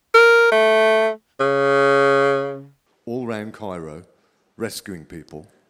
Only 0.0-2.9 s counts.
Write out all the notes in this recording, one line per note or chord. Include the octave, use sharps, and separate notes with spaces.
A#4
A3
C#3